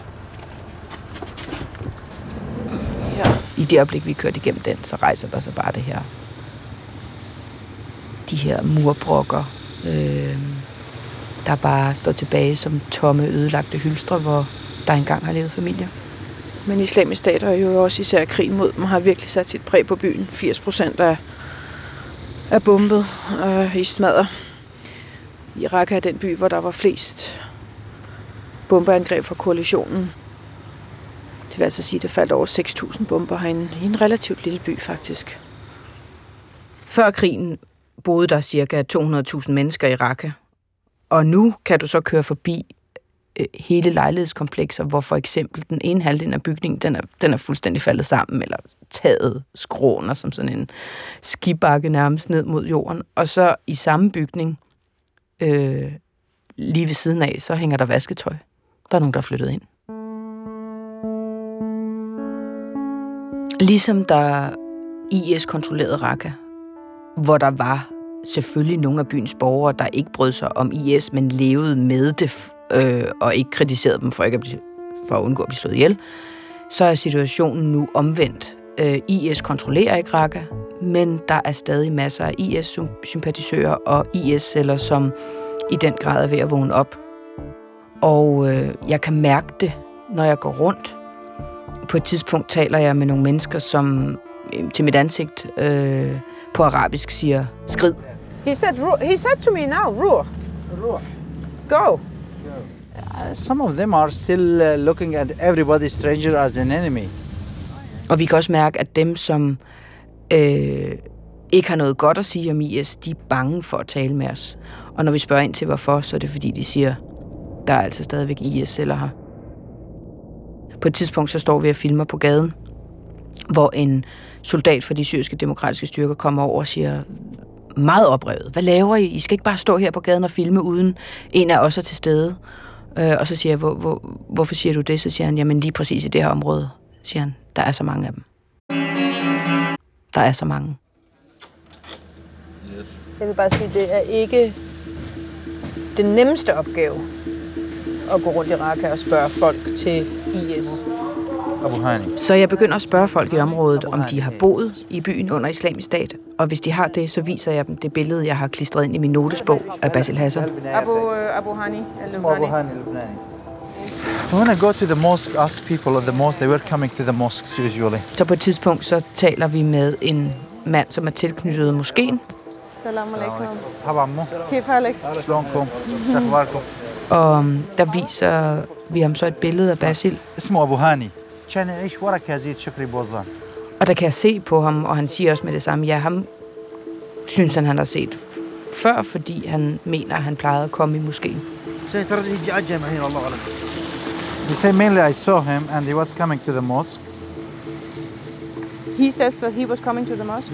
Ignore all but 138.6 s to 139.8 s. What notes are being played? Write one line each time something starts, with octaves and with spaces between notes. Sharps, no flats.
E3 G3 C#4
F#3 A#3
A#3
E3 G3
E3 G3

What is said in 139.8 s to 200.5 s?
Der er så mange. Yes. Jeg vil bare sige, det er ikke den nemmeste opgave at gå rundt i Raqqa og spørge folk til IS. Så jeg begynder at spørge folk i området, om de har boet i byen under islamisk stat, og hvis de har det, så viser jeg dem det billede, jeg har klistret ind i min notesbog af Basil Hassan. Abu, øh, Abu Hani. Abu Hani. When I go to the mosque, ask people at the mosque, they were coming to the mosques usually. Så på et tidspunkt, så taler vi med en mand, som er tilknyttet moskeen, Salam alaikum. مرحبا عمو Kif alik. شلونكم؟ شو اخباركم؟ og um, der viser vi ham så et billede af Basil. اسمه ابو هاني كان يعيش ورا كازيت شكري بوزان Og der kan jeg se på ham, og han siger også med det samme, ja, ham synes han, han har set f- før, fordi han mener, at han plejede at komme i moskeen. He said mainly I saw him and he was coming to the mosque. He says that he was coming to the mosque.